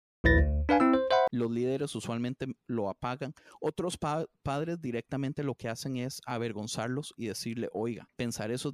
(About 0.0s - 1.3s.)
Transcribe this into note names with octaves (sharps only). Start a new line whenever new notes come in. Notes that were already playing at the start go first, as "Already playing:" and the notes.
A#1 D#2 E4 B4 A6 A#6
D2
D4 B4 F5 G#5
C4 E4 E6
C5
C5 E5 F#5 B5